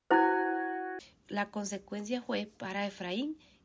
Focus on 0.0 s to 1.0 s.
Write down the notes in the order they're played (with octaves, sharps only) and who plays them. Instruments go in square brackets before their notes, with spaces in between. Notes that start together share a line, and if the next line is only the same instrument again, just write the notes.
[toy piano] E4 C5 [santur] F#4 G#5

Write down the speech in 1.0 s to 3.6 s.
la consecuencia fue para Efraín